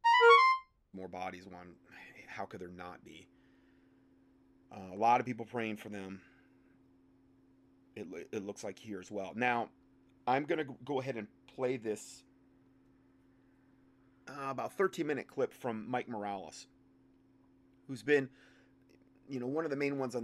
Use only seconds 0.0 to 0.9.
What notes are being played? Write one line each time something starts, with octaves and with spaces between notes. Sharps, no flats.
A#5
B5
A#4
C#6
C6